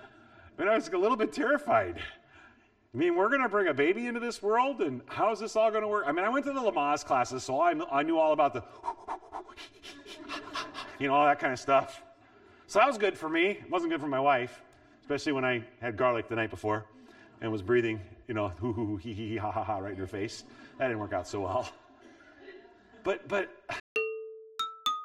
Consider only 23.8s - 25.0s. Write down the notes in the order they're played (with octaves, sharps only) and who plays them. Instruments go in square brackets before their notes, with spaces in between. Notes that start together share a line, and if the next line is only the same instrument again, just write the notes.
[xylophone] A4
E6
D#6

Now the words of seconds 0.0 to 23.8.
mean, I was a little bit terrified. I mean, we're going to bring a baby into this world, and how is this all going to work? I mean, I went to the Lamaze classes, so I, I knew all about the, you know, all that kind of stuff. So that was good for me. It wasn't good for my wife, especially when I had garlic the night before and was breathing, you know, hoo hoo hoo, hee hee, ha ha ha, right in her face. That didn't work out so well. But, but